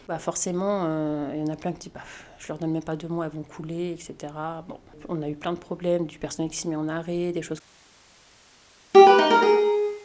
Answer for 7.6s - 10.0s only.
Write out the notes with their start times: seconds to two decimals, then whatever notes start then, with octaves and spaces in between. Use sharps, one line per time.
8.95 G4
9.07 B4
9.19 D#4
9.30 A#4
9.42 G#4